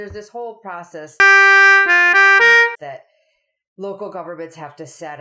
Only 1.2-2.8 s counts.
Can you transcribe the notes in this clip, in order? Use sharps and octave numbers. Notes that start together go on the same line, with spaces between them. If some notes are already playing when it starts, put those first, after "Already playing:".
Already playing: G4
F4
G4
A#4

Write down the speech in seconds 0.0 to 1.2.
there's this whole process